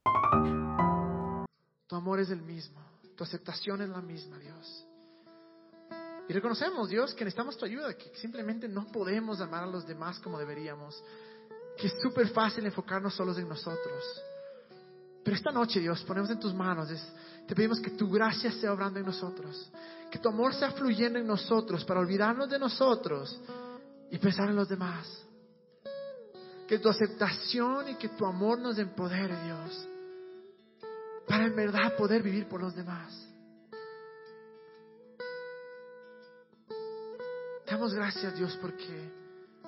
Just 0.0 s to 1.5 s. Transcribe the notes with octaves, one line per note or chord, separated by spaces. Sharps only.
C6
C#6
D6
D#2 D#6
F3 B5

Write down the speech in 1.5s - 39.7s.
tu amor es el mismo, tu aceptación es la misma, Dios. Y reconocemos, Dios, que necesitamos tu ayuda, que simplemente no podemos amar a los demás como deberíamos, que es súper fácil enfocarnos solos en nosotros. Pero esta noche, Dios, ponemos en tus manos, te pedimos que tu gracia sea obrando en nosotros, que tu amor sea fluyendo en nosotros para olvidarnos de nosotros y pensar en los demás. Que tu aceptación y que tu amor nos empodere, Dios, para en verdad poder vivir por los demás. Damos gracias, Dios, porque